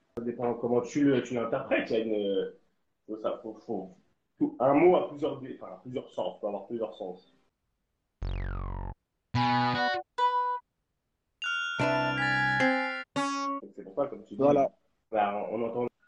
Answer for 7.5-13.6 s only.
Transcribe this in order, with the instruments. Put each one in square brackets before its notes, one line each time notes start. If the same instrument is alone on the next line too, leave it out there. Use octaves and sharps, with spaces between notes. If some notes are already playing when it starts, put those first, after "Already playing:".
[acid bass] F#1
[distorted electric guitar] B2 [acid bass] B3 [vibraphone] G#5 B5
[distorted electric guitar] F#4 [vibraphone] D5 F#5
[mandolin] B4
[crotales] F6 F#6 F7
[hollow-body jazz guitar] C2 D4 B4 [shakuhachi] E5 [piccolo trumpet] A5 [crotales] D7
[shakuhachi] G#5 [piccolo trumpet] G#6 [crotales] A6 B6
[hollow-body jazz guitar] C4 [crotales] C7
[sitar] C#4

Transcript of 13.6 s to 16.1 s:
C'est pour ça, comme tu dis, Voilà. bah, on entend